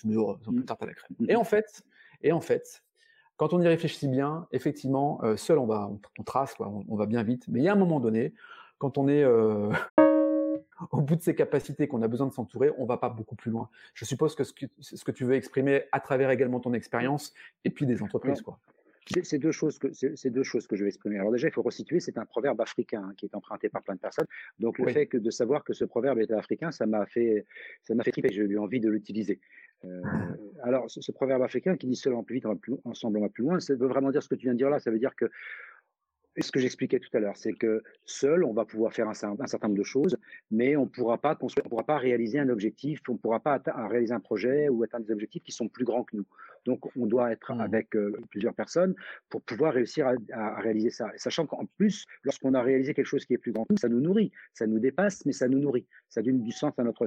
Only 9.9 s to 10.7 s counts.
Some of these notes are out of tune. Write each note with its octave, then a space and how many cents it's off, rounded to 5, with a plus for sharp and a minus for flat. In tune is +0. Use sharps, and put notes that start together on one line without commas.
D#4 +0 C#5 +0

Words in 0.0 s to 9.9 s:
Je me dis, oh, un peu tarte à la crème. Et en fait, et en fait, quand on y réfléchit bien, effectivement, euh, seul on va, on, trace, quoi, on, va bien vite. Mais il y a un moment donné, quand on est euh,